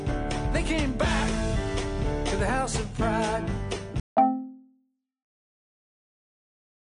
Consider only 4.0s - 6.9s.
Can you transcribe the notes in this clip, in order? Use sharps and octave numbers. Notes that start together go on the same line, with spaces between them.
A3 C4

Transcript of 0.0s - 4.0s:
They came back to the house of pride.